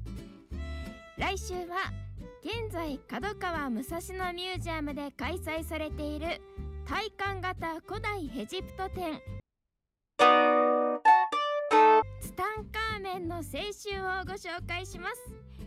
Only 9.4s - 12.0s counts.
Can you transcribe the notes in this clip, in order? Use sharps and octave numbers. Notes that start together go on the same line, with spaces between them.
B3 D#4 F#4 D5
F#4 A5
D5
A3 D#4 A4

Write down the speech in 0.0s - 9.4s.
来週は現在角川武蔵野ミュージアムで開催されている体感型古代エジプト展